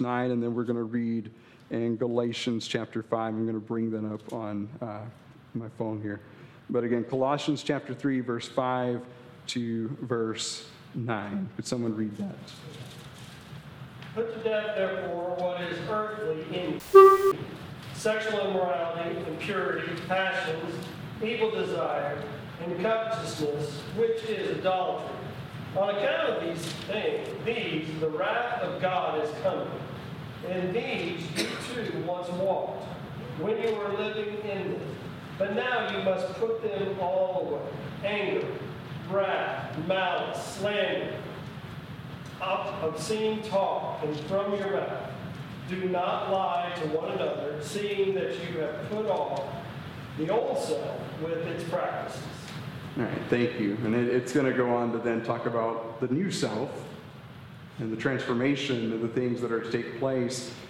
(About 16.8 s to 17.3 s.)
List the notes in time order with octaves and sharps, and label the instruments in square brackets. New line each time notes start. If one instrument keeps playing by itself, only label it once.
[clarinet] G4